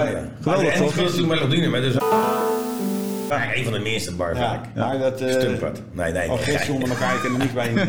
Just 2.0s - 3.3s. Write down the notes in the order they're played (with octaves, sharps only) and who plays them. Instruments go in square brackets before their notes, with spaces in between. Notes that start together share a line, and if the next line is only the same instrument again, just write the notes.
[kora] B3 [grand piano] A4
[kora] A3
B3
[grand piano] A4
G3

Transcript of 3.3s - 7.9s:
eigenlijk een van de minste Bar Ja, maar dat... eh, Stumpert. Nee, nee. Agressie onder elkaar, ik ken er niet bij.